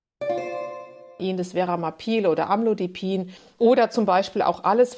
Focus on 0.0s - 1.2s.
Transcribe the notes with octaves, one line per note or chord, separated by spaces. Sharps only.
D5
F4
C5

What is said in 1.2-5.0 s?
Ihnen das Veramapil oder Amlodipin oder zum Beispiel auch alles,